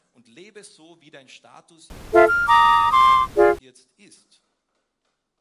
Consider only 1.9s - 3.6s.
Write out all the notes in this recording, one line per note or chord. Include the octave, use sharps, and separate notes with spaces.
F4 A4 E5
F6
A#5 D6 D#6
C6 D6
F4 G#4 D5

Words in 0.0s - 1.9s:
und lebe so, wie dein Status